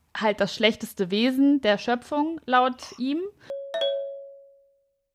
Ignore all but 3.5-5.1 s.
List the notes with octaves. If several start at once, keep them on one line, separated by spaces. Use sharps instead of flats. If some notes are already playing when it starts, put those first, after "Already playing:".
Already playing: C#5
E5
C#5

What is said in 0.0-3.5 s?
halt das schlechteste Wesen der Schöpfung laut ihm